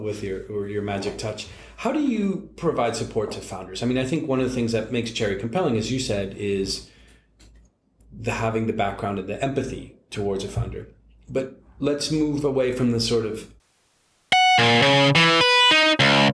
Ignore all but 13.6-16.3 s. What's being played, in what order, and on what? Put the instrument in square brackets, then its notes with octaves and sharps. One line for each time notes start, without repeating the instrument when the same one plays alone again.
[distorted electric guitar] F#5
A#2
C#3
E3
B4
D#4
C#2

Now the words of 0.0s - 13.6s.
with your or your magic touch. How do you provide support to founders? I mean, I think one of the things that makes Cherry compelling, as you said, is the having the background and the empathy towards a founder. But let's move away from the sort of